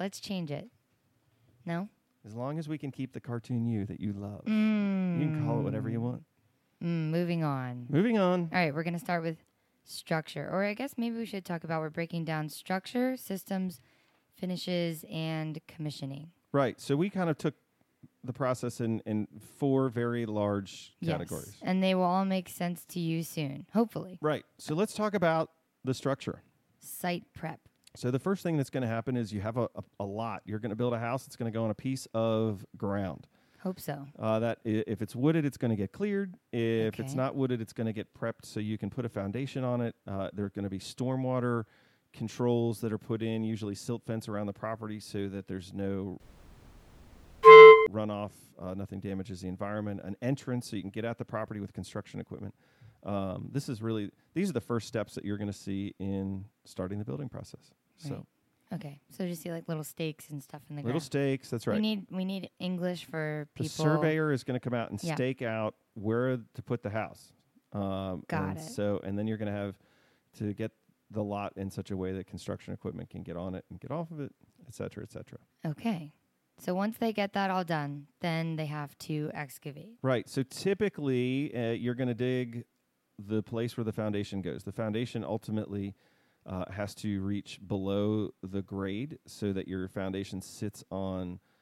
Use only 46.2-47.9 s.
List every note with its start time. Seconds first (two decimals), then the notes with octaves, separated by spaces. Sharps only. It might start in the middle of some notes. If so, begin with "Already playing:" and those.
47.44 A4 C6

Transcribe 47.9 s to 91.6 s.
runoff, uh, nothing damages the environment. An entrance so you can get at the property with construction equipment. Um, this is really these are the first steps that you're going to see in starting the building process. So Right. Okay, so just see like little stakes and stuff in the ground? Little ground. stakes. That's right. We need we need English for people. the surveyor is going to come out and Yeah. stake out where to put the house. Um, Got and it. So, and then you're going to have to get the lot in such a way that construction equipment can get on it and get off of it, et cetera, et cetera. Okay, so once they get that all done, then they have to excavate. Right. So typically, uh, you're going to dig the place where the foundation goes. The foundation ultimately uh, has to reach below the grade so that your foundation sits on